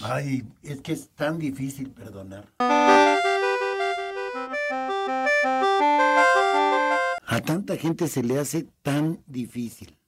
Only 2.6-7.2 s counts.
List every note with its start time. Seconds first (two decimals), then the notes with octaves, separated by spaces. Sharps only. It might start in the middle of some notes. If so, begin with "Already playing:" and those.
Already playing: B3
2.69 D4
2.88 G4
3.06 F5
3.24 G4
3.42 B4
3.61 G4
3.79 F5
3.98 G4
4.16 B4
4.34 C4
4.52 D5
4.70 C4
4.88 G4
5.07 C4
5.26 D5
5.44 C4
5.61 G4
5.80 D4
5.98 C5
6.17 F5
6.35 G4
6.53 D4
6.71 C5
6.90 F5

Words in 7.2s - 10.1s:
A tanta gente se le hace tan difícil.